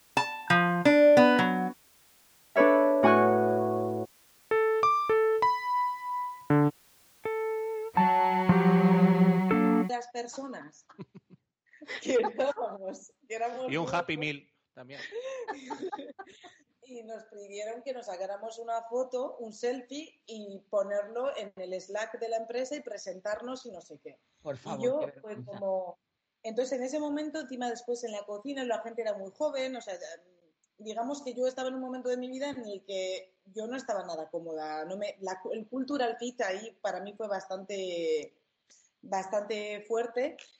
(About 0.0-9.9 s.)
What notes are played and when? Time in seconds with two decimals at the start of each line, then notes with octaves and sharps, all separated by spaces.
0.17 A5
0.50 F3
0.85 D4
1.17 B3
1.39 F#3
2.56 D4 A4 B4 C#5 E5
3.03 A2 F#4 G#5 C#6 F#6
4.51 A4
4.83 D6
5.09 A4
5.42 B5
6.50 D3
7.25 A4
7.97 F#3 A5
8.49 F3 G4
9.51 A#3 D4 A4